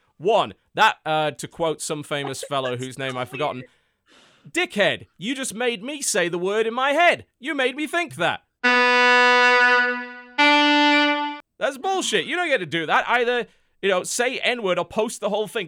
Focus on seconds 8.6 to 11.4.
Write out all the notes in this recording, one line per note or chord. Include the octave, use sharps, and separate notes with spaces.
B3
D4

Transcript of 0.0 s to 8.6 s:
One, that, uh, to quote some famous fellow whose name I've forgotten, Dickhead, you just made me say the word in my head. You made me think that.